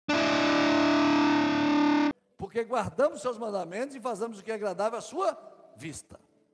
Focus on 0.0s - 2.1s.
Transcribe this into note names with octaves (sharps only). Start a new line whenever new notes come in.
D4 E4